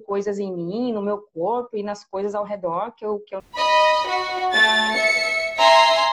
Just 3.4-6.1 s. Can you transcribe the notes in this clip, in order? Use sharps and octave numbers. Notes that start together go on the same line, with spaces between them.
D#5 B5
F#4
A3 A6
E5 C#7
E5 G#5 A#5 C6